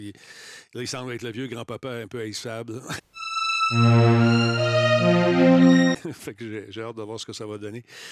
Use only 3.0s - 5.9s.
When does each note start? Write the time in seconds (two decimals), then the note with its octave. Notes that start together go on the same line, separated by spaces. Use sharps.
3.12 E6
3.69 A#2
4.17 F6
4.54 D#5
4.97 F3
5.28 C4
5.57 A#6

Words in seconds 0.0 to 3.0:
Il, il, semble être le vieux grand-papa un peu haïssable.